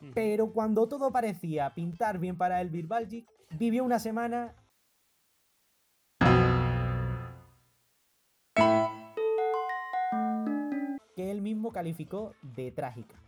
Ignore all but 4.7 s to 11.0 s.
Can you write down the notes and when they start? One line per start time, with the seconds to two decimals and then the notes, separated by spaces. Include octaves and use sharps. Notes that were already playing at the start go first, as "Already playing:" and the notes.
6.21 B1 F2 B2
8.57 A2 E5 B5 C#7
9.17 A4
9.38 F#5
9.54 C6
9.69 A#6
9.93 F#5
10.12 A3
10.47 D4
10.72 C#4